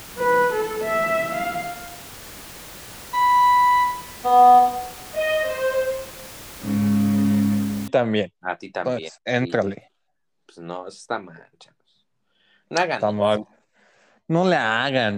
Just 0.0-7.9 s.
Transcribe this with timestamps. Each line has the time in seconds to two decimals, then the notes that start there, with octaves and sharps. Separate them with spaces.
0.17 B4
0.52 A4
0.83 E5
1.33 F5
3.13 B5
4.24 B3
5.15 D#5
5.47 C5
6.61 G#2 C#3